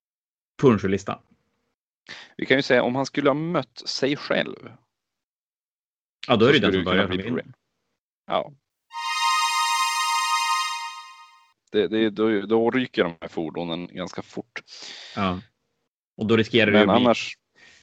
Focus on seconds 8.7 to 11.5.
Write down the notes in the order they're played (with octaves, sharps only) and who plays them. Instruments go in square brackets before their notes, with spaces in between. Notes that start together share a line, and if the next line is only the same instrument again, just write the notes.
[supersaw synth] A#5 C6 D#6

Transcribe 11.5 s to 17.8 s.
det, det, då, då ryker de här fordonen ganska fort. Ja. Och då riskerar det att bli... annars...